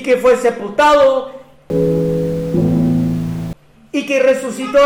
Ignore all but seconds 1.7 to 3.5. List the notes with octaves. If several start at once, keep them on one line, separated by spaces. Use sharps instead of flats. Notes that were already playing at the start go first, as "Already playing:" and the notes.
Already playing: E3 G#3 C#4 G#4 B4
A2 E3 B3